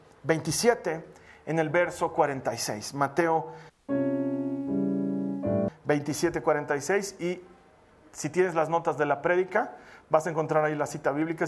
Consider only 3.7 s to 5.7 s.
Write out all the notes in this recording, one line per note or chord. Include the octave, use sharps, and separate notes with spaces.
C3 F3 C#4 C#5
C#3 E3 G3
A2 E3 G3 D4 D5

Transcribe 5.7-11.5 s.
27, 46. Y si tienes las notas de la prédica, vas a encontrar ahí la cita bíblica.